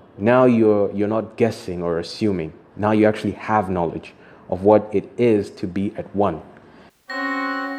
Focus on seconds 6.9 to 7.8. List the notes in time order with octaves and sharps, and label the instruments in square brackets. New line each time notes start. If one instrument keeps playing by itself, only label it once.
[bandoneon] C4 [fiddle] C#4 [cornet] F#4 [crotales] A#6